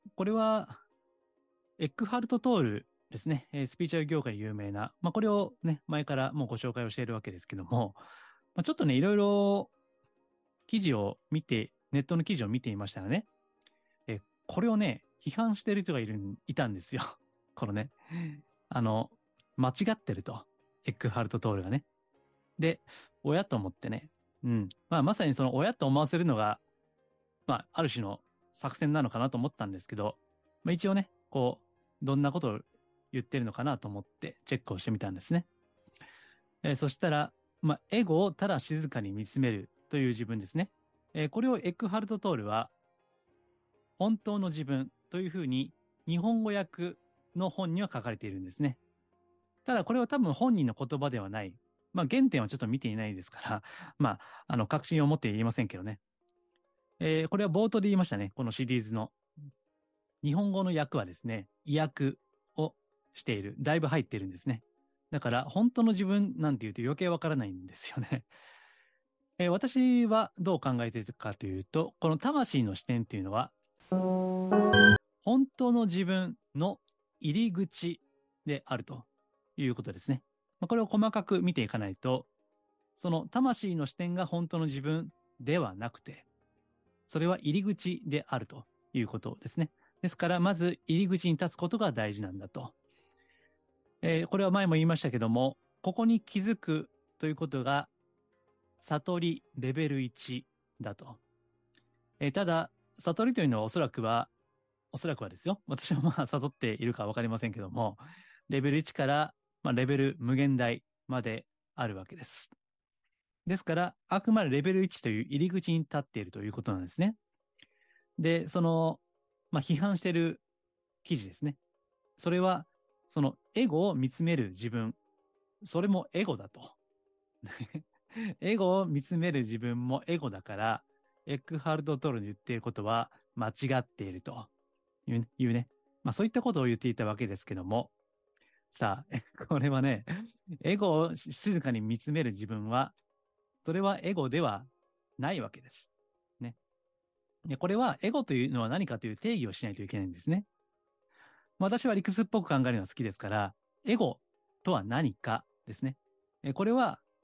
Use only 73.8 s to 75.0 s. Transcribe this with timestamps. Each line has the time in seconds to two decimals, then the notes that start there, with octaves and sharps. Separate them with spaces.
73.92 F#3
74.52 G#3 F#4
74.73 G#2 B4 G6